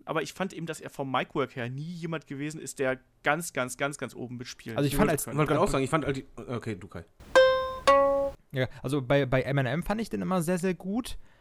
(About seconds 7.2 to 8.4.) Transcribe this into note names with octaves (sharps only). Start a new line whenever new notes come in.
C5
C#4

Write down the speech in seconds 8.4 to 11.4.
Ja, also bei, bei Eminem fand ich den immer sehr, sehr gut.